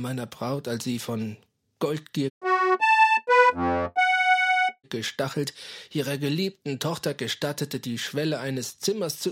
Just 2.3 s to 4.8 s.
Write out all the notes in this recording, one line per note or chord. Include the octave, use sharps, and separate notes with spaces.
F#4
A5
B4
F2
F#5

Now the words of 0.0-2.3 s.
meiner Braut, als sie von Goldgier